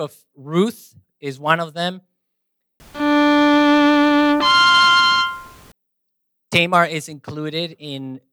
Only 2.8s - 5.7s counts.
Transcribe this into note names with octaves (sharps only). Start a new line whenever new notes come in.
D4
C6 F6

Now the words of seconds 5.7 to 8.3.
Tamar is included in